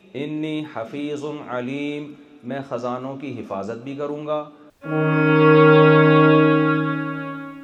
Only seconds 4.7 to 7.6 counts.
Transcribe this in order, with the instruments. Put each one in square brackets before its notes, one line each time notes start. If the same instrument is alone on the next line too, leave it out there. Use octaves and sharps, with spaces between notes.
[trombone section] D#3 [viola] C#4